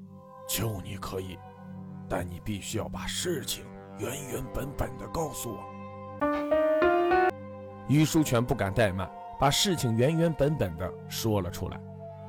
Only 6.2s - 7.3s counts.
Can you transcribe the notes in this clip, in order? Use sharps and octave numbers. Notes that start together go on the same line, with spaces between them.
D4
D#4
F4
F#4